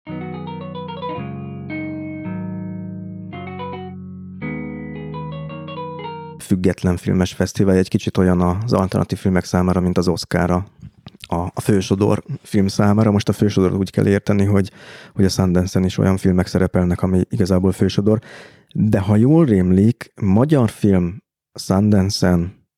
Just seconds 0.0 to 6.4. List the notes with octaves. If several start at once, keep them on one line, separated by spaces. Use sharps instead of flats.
F#2 D#3 F#3 B3 D#4
F#4
G#4
A#4
C#5
B4
A#4
C#5
B4
D#4
F#2 C#3 G#3 F4
D#4
G#2 D#3 F#3
F#2 C#3 F#3 F4
F#4
B4
F#4
D#2 D#3 G#3 B3
G#4
B4
C#5
F#2 D#3 A#3 C#5
C#5
B4
G#4
A#4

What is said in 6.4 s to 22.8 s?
független filmes fesztivál, egy kicsit olyan az alternatív filmek számára, mint az Oscara a, a fősodor film számára. Most a fősodor úgy kell érteni, hogy, hogy a Sundance-en is olyan filmek szerepelnek, ami igazából fősodor. De ha jól rémlik, magyar film Sundance-en,